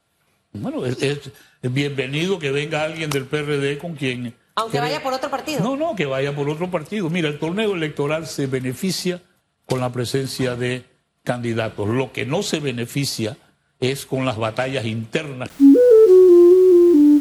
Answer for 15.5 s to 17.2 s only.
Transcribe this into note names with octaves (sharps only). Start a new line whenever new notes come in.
C#4
B4
A4
F#4
F4
F#4
F4
D4